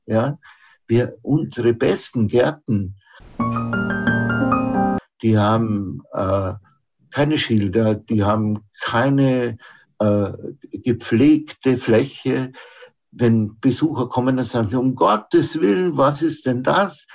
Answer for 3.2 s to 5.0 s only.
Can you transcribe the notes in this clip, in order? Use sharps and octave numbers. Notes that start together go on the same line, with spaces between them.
A#2 C#6
D#6
G3 F6
G6
A#2 G6
F6
C4
D#6
G3 G5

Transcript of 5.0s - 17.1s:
die haben äh, keine Schilder, die haben keine äh, gepflegte Fläche, wenn Besucher kommen und sagen, um Gottes Willen, was ist denn das?